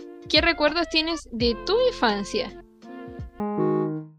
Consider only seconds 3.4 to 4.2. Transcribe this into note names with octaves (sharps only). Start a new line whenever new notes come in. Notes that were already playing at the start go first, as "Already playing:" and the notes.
Already playing: G#3
D#3 F#4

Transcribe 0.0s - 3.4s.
¿qué recuerdos tienes de tu infancia?